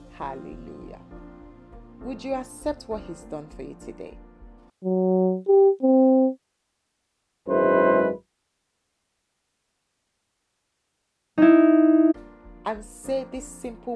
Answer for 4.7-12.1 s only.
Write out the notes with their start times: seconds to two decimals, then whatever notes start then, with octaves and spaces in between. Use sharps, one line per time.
4.84 F#3
5.48 G4
5.83 C4
7.48 G#1 F#2 G#3 E4 B4 C5
11.38 D#4 E4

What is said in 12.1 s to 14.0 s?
And say this simple